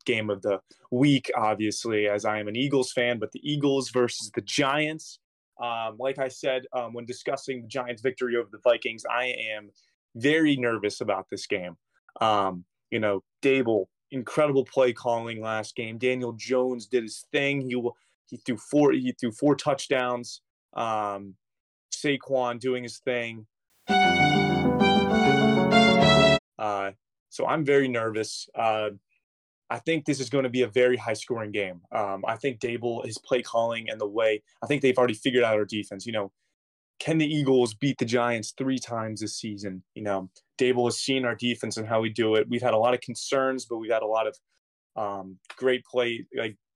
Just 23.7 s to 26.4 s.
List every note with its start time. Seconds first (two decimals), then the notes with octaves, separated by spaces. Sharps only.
23.89 G3 F#5
24.05 F2
24.20 D3
24.35 G3
24.49 F2
24.65 B3
24.80 G3 G5
24.96 G3
25.11 A3 F#5
25.26 C#3
25.41 A3
25.57 F#3
25.72 A3 F5
25.87 F#3
26.02 D2 E5
26.17 C#3